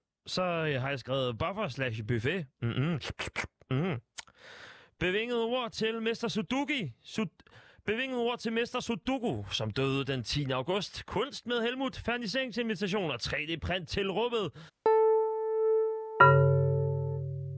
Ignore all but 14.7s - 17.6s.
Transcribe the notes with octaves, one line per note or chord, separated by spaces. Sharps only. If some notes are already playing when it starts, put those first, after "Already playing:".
A4
G2 C#3